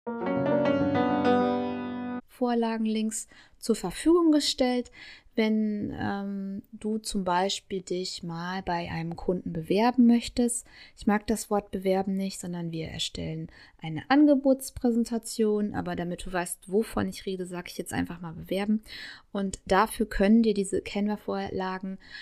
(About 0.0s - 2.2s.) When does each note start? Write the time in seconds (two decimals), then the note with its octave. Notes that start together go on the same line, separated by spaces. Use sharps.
0.07 A#3
0.21 F#3
0.26 C#4
0.36 C#3
0.46 D4
0.51 A#3
0.65 G2 C#4
0.80 D3
0.95 D3 B3
1.10 G2
1.25 G3 B3
1.39 G3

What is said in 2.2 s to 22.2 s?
Vorlagenlinks zur Verfügung gestellt, wenn ähm, du zum Beispiel dich mal bei einem Kunden bewerben möchtest. Ich mag das Wort bewerben nicht, sondern wir erstellen eine Angebotspräsentation. Aber damit du weißt, wovon ich rede, sage ich jetzt einfach mal bewerben. Und dafür können dir diese Canva-Vorlagen